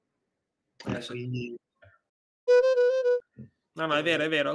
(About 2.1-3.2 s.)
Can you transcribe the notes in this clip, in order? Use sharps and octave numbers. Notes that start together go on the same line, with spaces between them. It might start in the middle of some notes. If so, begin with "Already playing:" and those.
B4
C5
B4
C5
B4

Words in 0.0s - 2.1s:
Eh, quindi...